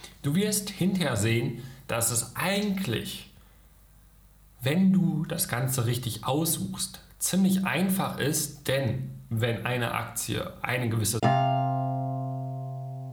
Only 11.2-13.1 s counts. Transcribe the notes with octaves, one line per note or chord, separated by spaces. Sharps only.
C3 F5